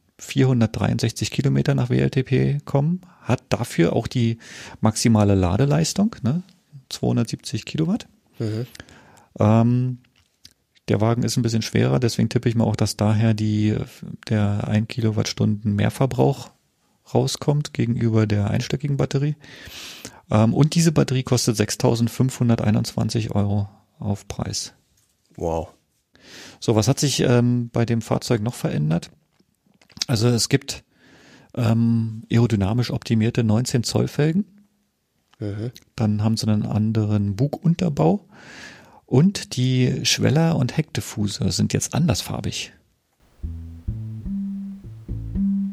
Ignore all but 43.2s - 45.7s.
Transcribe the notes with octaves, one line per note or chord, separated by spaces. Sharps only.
E2
A2
G3
A2
A1
G3